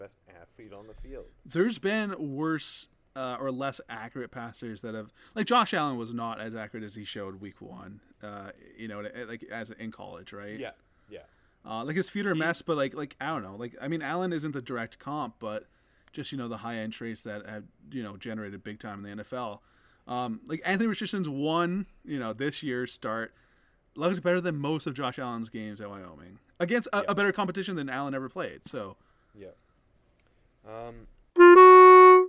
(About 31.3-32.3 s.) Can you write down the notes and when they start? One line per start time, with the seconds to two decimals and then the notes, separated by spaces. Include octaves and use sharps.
31.39 F4
31.56 F#4